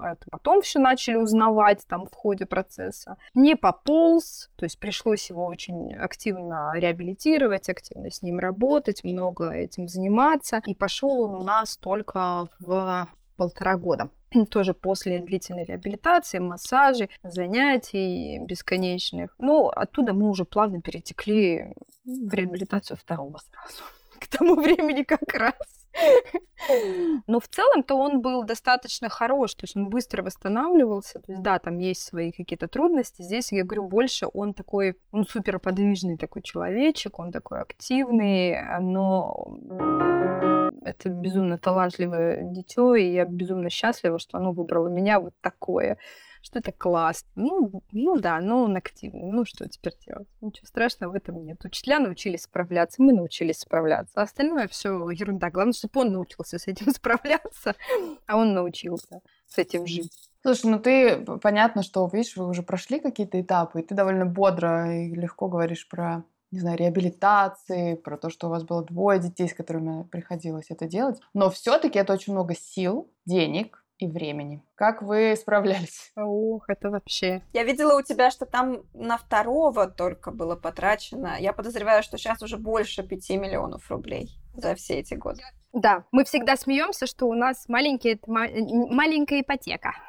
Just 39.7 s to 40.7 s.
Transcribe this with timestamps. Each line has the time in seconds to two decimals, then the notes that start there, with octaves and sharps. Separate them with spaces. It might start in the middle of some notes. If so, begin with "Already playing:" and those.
Already playing: F#3
39.79 C#2 D#4
40.00 C#2 F4
40.21 F#3
40.41 F#3 D#4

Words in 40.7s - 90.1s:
это безумно талантливое дитё, и я безумно счастлива, что оно выбрало меня вот такое что это классно. Ну, ну да, но он активный. Ну, что теперь делать? Ничего страшного в этом нет. Учителя научились справляться, мы научились справляться. А остальное все ерунда. Главное, чтобы он научился с этим справляться, а он научился с этим жить. Слушай, ну ты, понятно, что, видишь, вы уже прошли какие-то этапы, и ты довольно бодро и легко говоришь про не знаю, реабилитации, про то, что у вас было двое детей, с которыми приходилось это делать. Но все-таки это очень много сил, денег, и времени. Как вы справлялись? Ух, это вообще... Я видела у тебя, что там на второго только было потрачено. Я подозреваю, что сейчас уже больше пяти миллионов рублей за все эти годы. Да, мы всегда смеемся, что у нас маленький, маленькая ипотека,